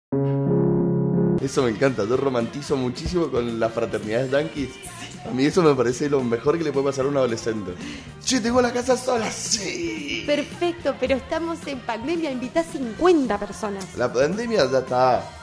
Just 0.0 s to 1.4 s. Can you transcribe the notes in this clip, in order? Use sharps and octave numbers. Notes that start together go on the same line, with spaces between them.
C#3
F3 G#3
C#3
F3 G#3